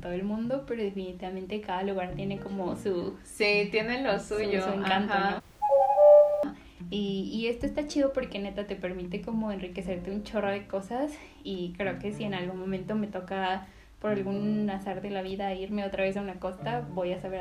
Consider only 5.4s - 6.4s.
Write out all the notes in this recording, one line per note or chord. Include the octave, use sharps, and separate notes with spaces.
G#5
C#5
G5
G#5
D5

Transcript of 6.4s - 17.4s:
¿no? Y, y esto está chido porque neta te permite como enriquecerte un chorro de cosas y creo que si en algún momento me toca por algún azar de la vida irme otra vez a una costa, voy a saber